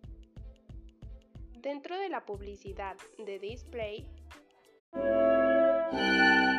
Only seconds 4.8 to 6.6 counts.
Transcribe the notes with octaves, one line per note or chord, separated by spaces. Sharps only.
F1 E4 C#5
C2 G5 A5 F#6